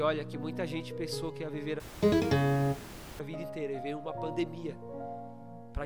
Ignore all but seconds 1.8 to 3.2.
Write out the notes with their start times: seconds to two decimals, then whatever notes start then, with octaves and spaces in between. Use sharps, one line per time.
2.02 G#3
2.12 E4
2.22 A#3
2.31 C#3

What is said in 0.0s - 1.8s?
olha que muita gente pensou que ia viver